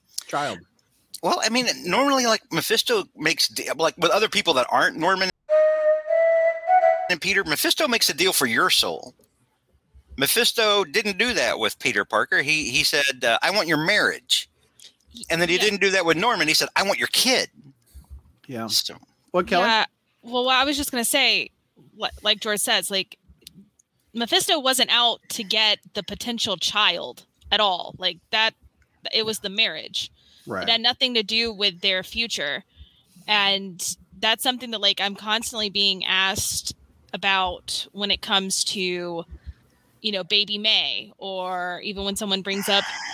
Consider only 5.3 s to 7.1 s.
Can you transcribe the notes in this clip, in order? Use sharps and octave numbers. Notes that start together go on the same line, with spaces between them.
D#5
E5
F#5
E5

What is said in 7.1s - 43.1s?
and Peter. Mephisto makes a deal for your soul. Mephisto didn't do that with Peter Parker. He he said, uh, "I want your marriage," and then he Yeah. didn't do that with Norman. He said, "I want your kid." Yeah. So, What Kelly? Yeah. Well, I was just gonna say, like George says, like Mephisto wasn't out to get the potential child at all. Like that, it was the marriage. Right. It had nothing to do with their future, and that's something that like I'm constantly being asked about when it comes to, you know, baby May, or even when someone brings up